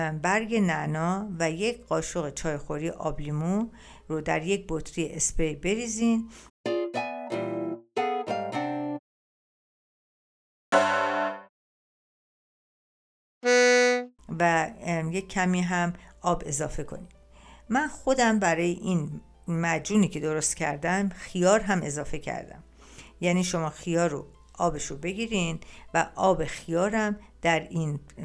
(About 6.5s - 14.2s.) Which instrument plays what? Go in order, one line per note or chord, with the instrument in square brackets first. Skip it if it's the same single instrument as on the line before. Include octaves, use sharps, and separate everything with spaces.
[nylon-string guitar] F4 G#4 D5
B3 D5 E5 F#5 G#5
A#2 E3 G3
B3 G#4 A4 F5 F#5
G#2 G3 C5 F5
C3 C4 D4 F#5
[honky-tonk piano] G2 C5 C#5 E5 F#5
[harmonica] B3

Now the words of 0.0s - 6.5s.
برگ نعنا و یک قاشق چایخوری آبلیمو رو در یک بطری اسپری بریزین